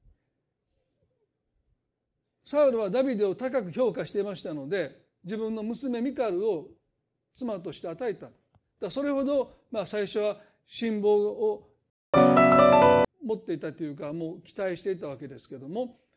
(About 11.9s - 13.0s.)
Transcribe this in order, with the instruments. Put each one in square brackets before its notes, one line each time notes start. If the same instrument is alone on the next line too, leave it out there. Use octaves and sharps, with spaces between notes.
[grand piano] C#3 F#3 B3 D5 D6
E5 E6
E6
D5 D6
A5
B4 B5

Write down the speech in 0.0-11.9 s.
サウルはダビデを高く評価していましたので自分の娘ミカルを妻として与えた。だそれほど、まあ、最初は辛抱を